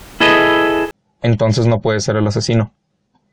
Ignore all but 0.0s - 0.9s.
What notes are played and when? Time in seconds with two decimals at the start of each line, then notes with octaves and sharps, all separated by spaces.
0.20 E4 G#4 A4 B4 D#5